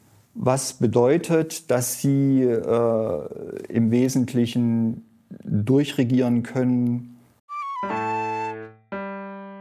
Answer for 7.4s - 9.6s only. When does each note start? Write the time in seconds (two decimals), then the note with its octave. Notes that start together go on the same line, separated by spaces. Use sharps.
7.49 D6
7.62 C#6
7.76 B5
7.83 G3
7.90 A2 A3 A5
8.92 G3